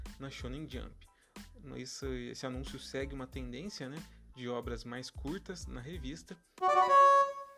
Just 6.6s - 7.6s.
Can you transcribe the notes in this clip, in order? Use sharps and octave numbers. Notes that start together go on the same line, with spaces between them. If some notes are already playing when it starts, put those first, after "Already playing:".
F#4
D5
F#4
B5
C#5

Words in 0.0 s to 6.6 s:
na Shonen Jump. Esse, esse anúncio segue uma tendência né, de obras mais curtas na revista